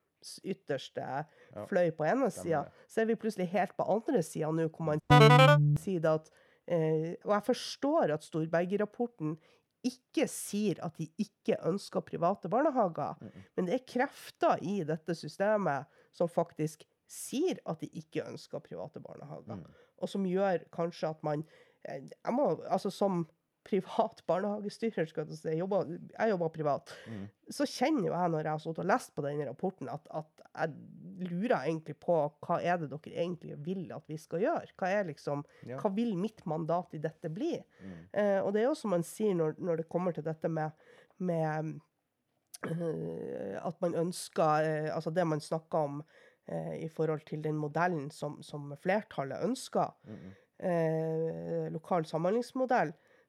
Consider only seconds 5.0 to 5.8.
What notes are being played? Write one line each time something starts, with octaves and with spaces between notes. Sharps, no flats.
D3 B3
A3
B3
C4
D4